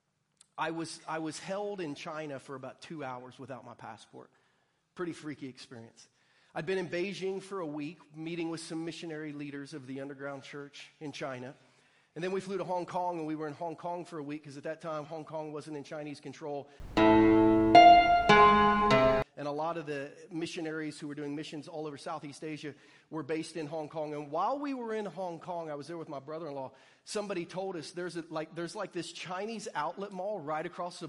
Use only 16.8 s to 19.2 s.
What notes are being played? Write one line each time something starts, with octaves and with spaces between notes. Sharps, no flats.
A2
F5
G#3
C3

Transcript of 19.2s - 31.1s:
And a lot of the missionaries who were doing missions all over Southeast Asia were based in Hong Kong. And while we were in Hong Kong, I was there with my brother in law. Somebody told us there's, a, like, there's like this Chinese outlet mall right across the